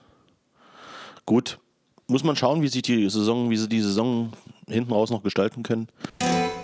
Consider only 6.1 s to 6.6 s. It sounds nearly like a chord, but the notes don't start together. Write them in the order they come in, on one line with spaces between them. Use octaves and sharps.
B3 C4 C#5 A4 B4